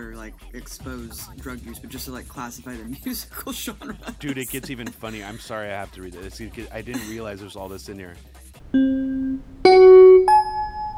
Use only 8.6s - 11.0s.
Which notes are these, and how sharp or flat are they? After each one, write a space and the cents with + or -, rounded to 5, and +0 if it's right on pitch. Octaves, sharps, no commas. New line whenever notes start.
C4 +25
F#4 +15
G#5 +40